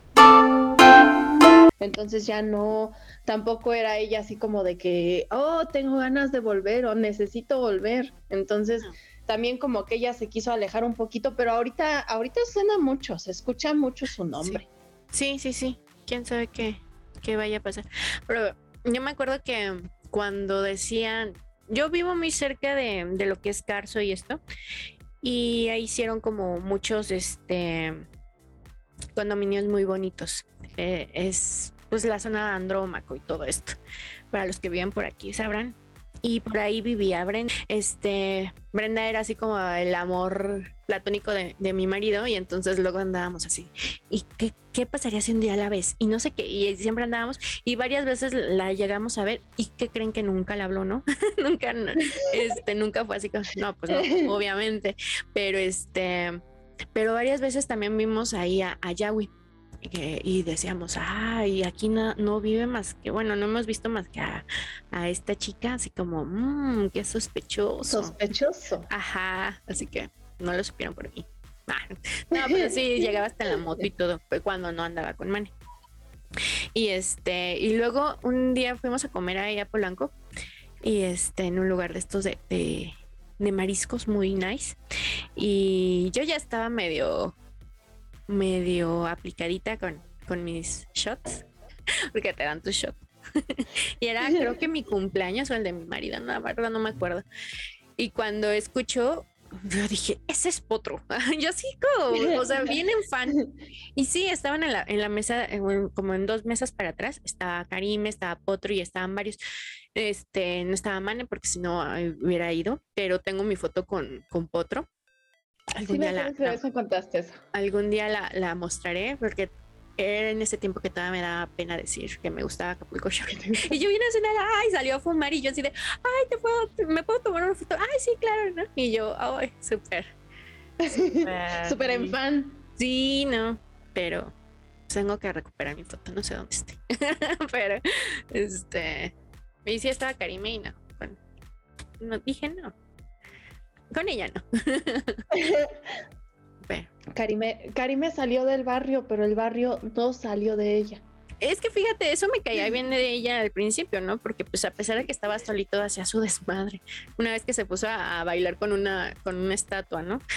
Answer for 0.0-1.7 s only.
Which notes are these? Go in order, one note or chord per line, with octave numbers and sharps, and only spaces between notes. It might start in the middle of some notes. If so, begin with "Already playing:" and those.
C4 A4 D5 F5 A5
C4 F4 A4 E5 G5
D4
E4 F4 A4 E5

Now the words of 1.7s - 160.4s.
Entonces ya no, tampoco era ella así como de que, oh, tengo ganas de volver o necesito volver. Entonces... también como que ella se quiso alejar un poquito, pero ahorita, ahorita suena mucho, se escucha mucho su nombre. Sí, sí, sí. sí. ¿Quién sabe qué? Que vaya a pasar. Pero yo me acuerdo que cuando decían, yo vivo muy cerca de, lo que es Carso y esto, y ahí hicieron como muchos este condominios muy bonitos. Eh, es pues la zona de Andrómaco y todo esto. Para los que viven por aquí sabrán y por ahí vivía Brenda. Este, Brenda era así como el amor platónico de, mi marido y entonces luego andábamos así. ¿Y qué, qué, pasaría si un día la ves? Y no sé qué, y siempre andábamos y varias veces la llegamos a ver y que creen que nunca la habló, ¿no? nunca, este, nunca fue así no, pues no, obviamente, pero este, pero varias veces también vimos ahí a, a Yahweh y decíamos, ay, aquí no, no, vive más que, bueno, no hemos visto más que a, esta chica, así como, mmm, qué sospechoso. Sospechoso. Ajá, así que no lo supieron por mí. Ah, no, pero sí, llegaba hasta la moto y todo, fue cuando no andaba con Mane. Y este, y luego un día fuimos a comer ahí a Polanco, y este, en un lugar de estos de, de, de mariscos muy nice. Y yo ya estaba medio medio aplicadita con, con mis shots, porque te dan tu shot. y era creo que mi cumpleaños o el de mi marido, no, la verdad no me acuerdo. Y cuando escucho, yo dije, ese es Potro. yo sí, como, o sea, vienen fan. Y sí, estaban en la, en la mesa, como en dos mesas para atrás, estaba Karime, estaba Potro y estaban varios. Este, no estaba Mane porque si no hubiera ido, pero tengo mi foto con, con Potro Algún día, la, algún día la, mostraré porque era en ese tiempo que todavía me daba pena decir que me gustaba Acapulco y yo vine a cenar, ay, salió a fumar y yo así de, ay, te puedo, me puedo tomar una foto, ay, sí, claro, ¿no? Y yo, ay, súper. Súper en fan. Sí, no, pero tengo que recuperar mi foto, no sé dónde esté. pero, este, y sí estaba Karime y no, bueno, no dije no con ella no. Karime, Karime salió del barrio, pero el barrio no salió de ella. Es que fíjate, eso me caía bien de ella al principio, ¿no? Porque pues a pesar de que estaba solito hacía su desmadre. Una vez que se puso a, bailar con una, con una estatua, ¿no?